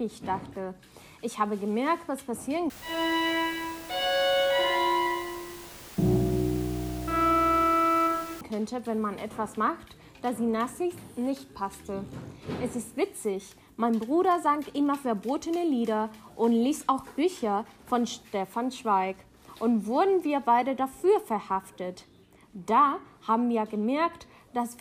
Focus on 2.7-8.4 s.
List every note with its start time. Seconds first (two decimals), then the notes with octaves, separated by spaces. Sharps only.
2.83 E4 B5
3.90 C#5 F#5
4.52 F4 B5
5.98 B1
7.08 E4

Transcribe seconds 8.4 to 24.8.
könnte, wenn man etwas macht, das die Nazis nicht passte. Es ist witzig, mein Bruder sang immer verbotene Lieder und ließ auch Bücher von Stefan Zweig. Und wurden wir beide dafür verhaftet. Da haben wir gemerkt, dass